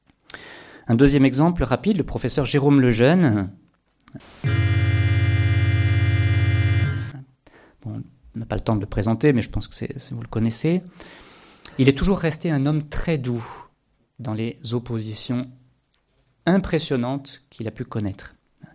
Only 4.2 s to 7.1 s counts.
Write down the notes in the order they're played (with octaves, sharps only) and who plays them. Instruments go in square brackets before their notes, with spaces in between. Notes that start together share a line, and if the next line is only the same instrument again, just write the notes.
[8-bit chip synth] F#2 A2 C#3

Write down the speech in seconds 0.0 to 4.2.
Un deuxième exemple rapide, le professeur Jérôme Lejeune.